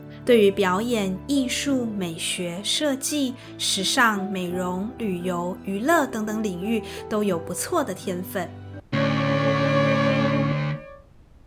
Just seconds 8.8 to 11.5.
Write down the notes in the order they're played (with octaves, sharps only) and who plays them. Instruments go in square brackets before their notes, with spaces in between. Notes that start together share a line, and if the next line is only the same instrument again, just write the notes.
[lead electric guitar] D2 [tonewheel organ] A2 C#4 [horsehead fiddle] C#5 D5